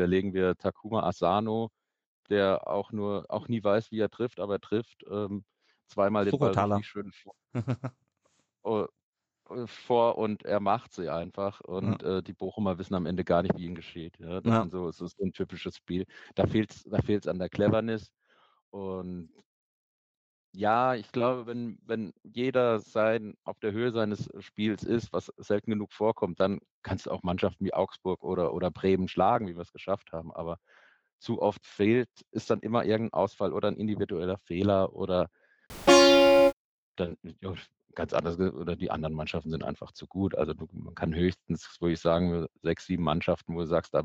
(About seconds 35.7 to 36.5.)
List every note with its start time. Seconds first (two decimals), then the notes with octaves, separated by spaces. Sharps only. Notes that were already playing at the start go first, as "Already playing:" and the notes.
35.87 C#4 F4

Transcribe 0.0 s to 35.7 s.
Da legen wir Takuma Asano der auch nur, auch nie weiß, wie er trifft, aber er trifft ähm, zweimal den Ball richtig schön vor, oh, äh, vor und er macht sie einfach und ja. äh, die Bochumer wissen am Ende gar nicht, wie ihnen geschieht. Ja, das, ja. so, es ist ein typisches Spiel. Da fehlt es da fehlt's an der Cleverness und ja, ich glaube, wenn, wenn jeder sein, auf der Höhe seines Spiels ist, was selten genug vorkommt, dann kannst du auch Mannschaften wie Augsburg oder, oder Bremen schlagen, wie wir es geschafft haben. Aber zu oft fehlt, ist dann immer irgendein Ausfall oder ein individueller Fehler oder